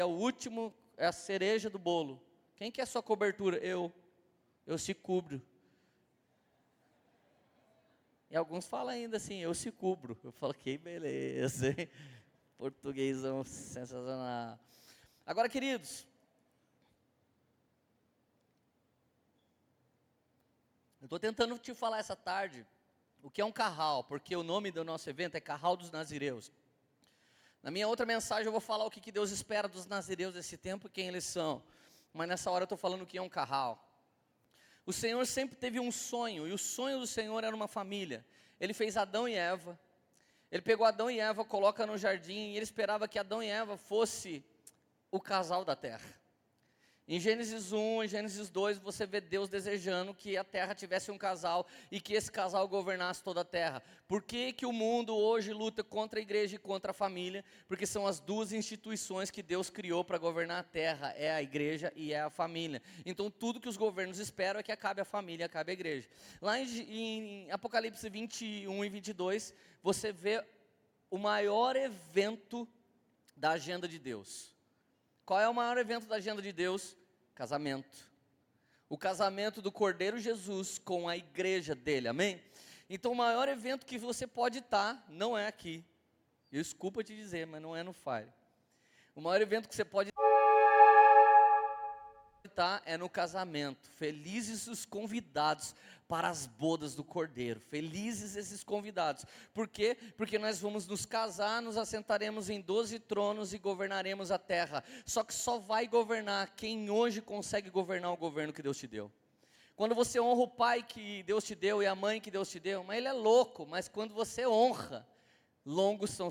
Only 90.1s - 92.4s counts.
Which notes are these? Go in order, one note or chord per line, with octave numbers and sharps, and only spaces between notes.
A4 C#5 G#5 D6